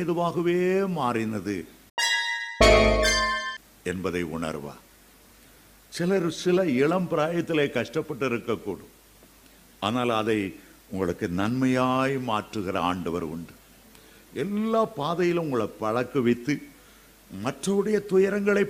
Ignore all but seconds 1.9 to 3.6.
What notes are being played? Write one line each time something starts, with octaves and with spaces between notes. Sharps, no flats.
A#5 G#6 A#6 B6
G#1 A3 D#5 C#6 C7 D7
C6 G6 A6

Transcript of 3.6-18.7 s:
என்பதை உணர்வா சிலர் சில இளம் பிராயத்திலே கஷ்டப்பட்டு இருக்கக்கூடும். ஆனால் அதை உங்களுக்கு நன்மையாய் மாற்றுகிற ஆண்டவர் உண்டு. எல்லா பாதையிலும் உங்களை பழக்க வைத்து மற்றவருடைய துயரங்களை